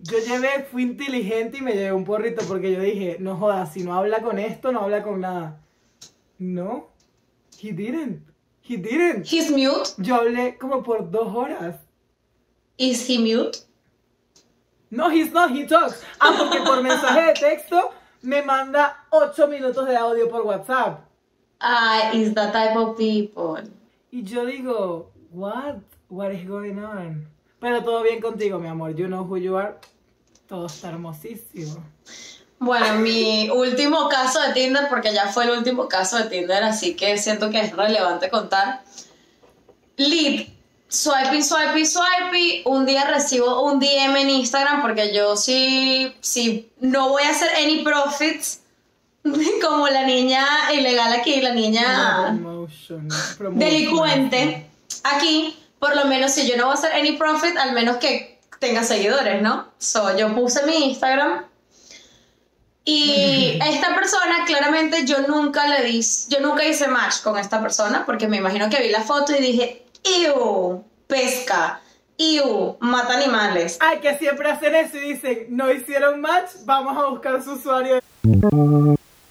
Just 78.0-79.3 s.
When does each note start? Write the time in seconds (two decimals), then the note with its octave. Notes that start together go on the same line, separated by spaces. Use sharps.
78.24 A2
78.34 G2
78.43 G#3
78.52 D3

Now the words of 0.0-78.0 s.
Yo llevé, fui inteligente y me llevé un porrito porque yo dije, no jodas, si no habla con esto, no habla con nada. No, he didn't. He didn't. He's mute. Yo hablé como por dos horas. Is he mute? No, he's not, he talks. Ah, porque por mensaje de texto me manda 8 minutos de audio por WhatsApp. Ah, is the type of people. Y yo digo, what? What is going on? Pero todo bien contigo, mi amor. You know who you are. Todo está hermosísimo. Bueno, mi último caso de Tinder, porque ya fue el último caso de Tinder, así que siento que es relevante contar. Lead, swiping, swiping, swiping. Un día recibo un DM en Instagram porque yo sí, sí, no voy a hacer any profits como la niña ilegal aquí, la niña Promotion, promotion. delincuente. Aquí, por lo menos, si yo no voy a hacer any profit, al menos que tenga seguidores, ¿no? So, yo puse mi Instagram. Y esta persona, claramente, yo nunca le di, yo nunca hice match con esta persona, porque me imagino que vi la foto y dije, ¡Ew! Pesca, ¡Ew! Mata animales. Ay, que siempre hacen eso y dicen, no hicieron match, vamos a buscar su usuario